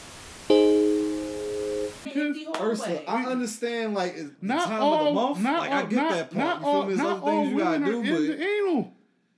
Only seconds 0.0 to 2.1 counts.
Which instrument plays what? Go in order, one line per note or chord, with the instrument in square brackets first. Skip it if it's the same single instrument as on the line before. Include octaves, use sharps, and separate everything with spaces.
[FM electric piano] D#4 G#4 C5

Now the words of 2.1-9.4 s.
because- empty hallway. Ursula, I understand like it's the not time all, of the month. not like all, I get not, that part. Not you feel all, me? There's other things you gotta women are do, into but anal.